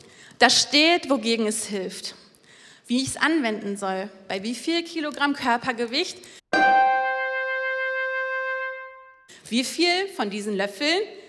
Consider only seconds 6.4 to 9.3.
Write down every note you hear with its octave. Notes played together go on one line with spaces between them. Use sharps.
C5 G5